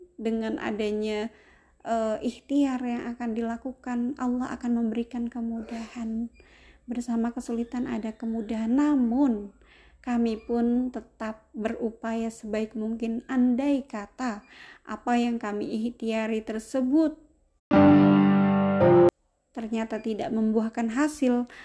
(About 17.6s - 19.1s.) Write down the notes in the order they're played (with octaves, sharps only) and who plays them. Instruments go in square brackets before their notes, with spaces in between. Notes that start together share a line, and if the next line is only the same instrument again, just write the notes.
[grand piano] G2 D3 G3 D4
C3 F3 C4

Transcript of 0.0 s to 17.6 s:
dengan adanya uh, ikhtiar yang akan dilakukan, Allah akan memberikan kemudahan. Bersama kesulitan ada kemudahan, namun kami pun tetap berupaya sebaik mungkin. Andai kata apa yang kami ikhtiari tersebut